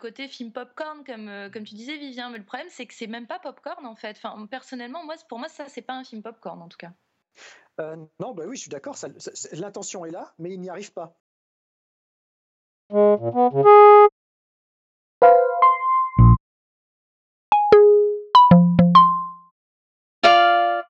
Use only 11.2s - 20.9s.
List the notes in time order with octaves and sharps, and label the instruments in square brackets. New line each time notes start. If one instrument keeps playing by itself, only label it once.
[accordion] G#3
A#2
B3
C#3
G#4
[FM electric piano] B4 C5 F5
C6
[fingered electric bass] A#1
[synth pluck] G#5
G#4
B5
F3
F3
C6
[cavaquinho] F4 D5 F5